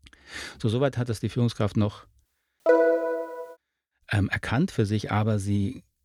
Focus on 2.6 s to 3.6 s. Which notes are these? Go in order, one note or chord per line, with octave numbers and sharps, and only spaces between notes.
E4 B4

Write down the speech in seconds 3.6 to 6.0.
ähm, erkannt für sich, aber sie